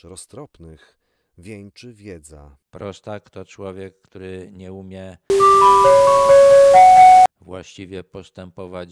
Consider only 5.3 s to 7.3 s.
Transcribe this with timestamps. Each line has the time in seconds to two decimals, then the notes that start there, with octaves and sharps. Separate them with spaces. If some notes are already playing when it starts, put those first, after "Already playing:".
Already playing: G4
5.40 D6
5.61 B5
5.84 C#5
6.07 C#6
6.29 C#5
6.51 C#5
6.74 F#5
6.97 F#5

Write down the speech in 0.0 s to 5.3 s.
roztropnych wieńczy wiedza. Prostak to człowiek, który nie umie